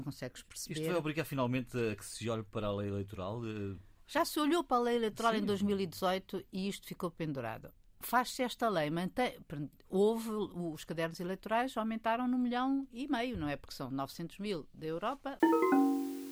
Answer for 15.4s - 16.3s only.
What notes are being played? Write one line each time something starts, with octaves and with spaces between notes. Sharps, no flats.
E4
A#4
F#4
C#4